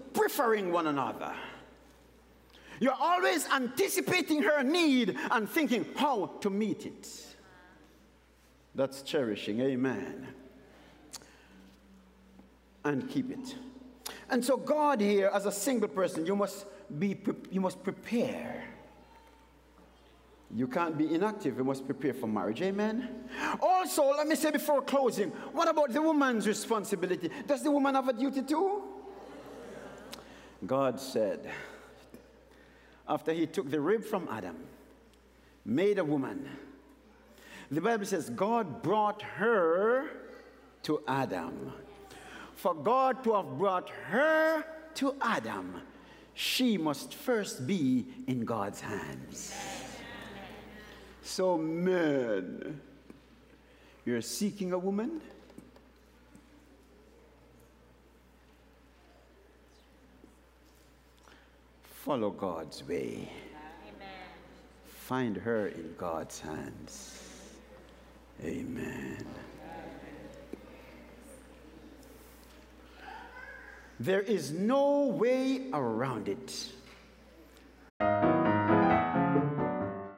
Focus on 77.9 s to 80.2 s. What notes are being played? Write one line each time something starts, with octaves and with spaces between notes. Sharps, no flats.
G#2 D#5 F5
D#3 F#3 B3 E4
G#2
F3 G#3 B3 E4
G5
E2 E5 F#5
C#3 F3
D3
F#3 B3 D4
G2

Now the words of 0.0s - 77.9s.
Preferring one another. You're always anticipating her need and thinking how to meet it. That's cherishing. Amen. And keep it. And so, God here, as a single person, you must be you must prepare you can't be inactive. You must prepare for marriage. Amen. Also, let me say before closing, what about the woman's responsibility? Does the woman have a duty too? God said, after he took the rib from Adam, made a woman, the Bible says God brought her to Adam. For God to have brought her to Adam, she must first be in God's hands. So, men, you're seeking a woman? Follow God's way. Amen. Find her in God's hands. Amen. There is no way around it.